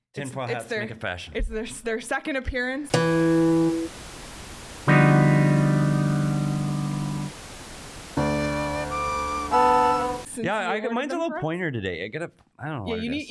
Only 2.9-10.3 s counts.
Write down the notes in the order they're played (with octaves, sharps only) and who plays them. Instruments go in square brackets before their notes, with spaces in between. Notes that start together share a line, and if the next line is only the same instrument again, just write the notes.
[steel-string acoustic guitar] E3
[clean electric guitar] D3 F3 G3 B3 D#4 F#4
[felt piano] D2 [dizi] D5
[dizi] D6
[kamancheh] B3 [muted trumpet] A5 [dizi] E6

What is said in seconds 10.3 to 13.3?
since Yeah, I, mine's a little pointer today. I gotta, I don't know. Yeah, you need is.